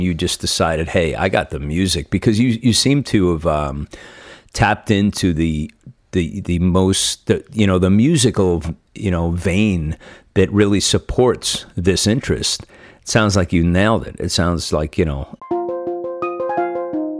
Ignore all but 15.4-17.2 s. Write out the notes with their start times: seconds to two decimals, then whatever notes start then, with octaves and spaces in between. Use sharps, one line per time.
15.42 C6
15.51 F4 A#5
15.69 C5
15.87 F4
16.04 C5
16.22 F4 D#6
16.40 C5
16.49 G#5
16.57 F4 F5
16.75 C5
16.93 D#4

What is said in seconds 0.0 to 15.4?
you just decided, hey, I got the music because you you seem to have um, tapped into the the the most the, you know the musical you know vein that really supports this interest sounds like you nailed it. It sounds like you know